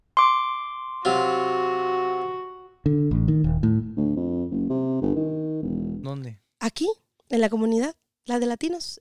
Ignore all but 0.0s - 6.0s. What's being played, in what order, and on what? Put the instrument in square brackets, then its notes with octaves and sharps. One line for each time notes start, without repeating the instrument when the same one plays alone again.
[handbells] C6 D6
[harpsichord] C3 F#3 F4 [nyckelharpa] F#4
[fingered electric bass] D3
A1
D#3
D#1
A2
[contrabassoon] D2
F2
F#1
C3
G1
D#3
E1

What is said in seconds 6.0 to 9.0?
dónde? Aquí, en la comunidad, la de latinos,